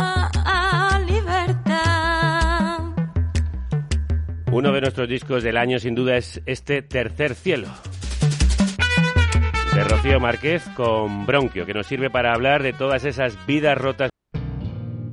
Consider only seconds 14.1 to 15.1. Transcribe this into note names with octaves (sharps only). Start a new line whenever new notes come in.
B1 F#2 D3 D#3
G2 A#2 D#3 F3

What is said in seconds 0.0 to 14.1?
Uno de nuestros discos del año, sin duda, es este Tercer Cielo. De Rocío Márquez con Bronquio, que nos sirve para hablar de todas esas vidas rotas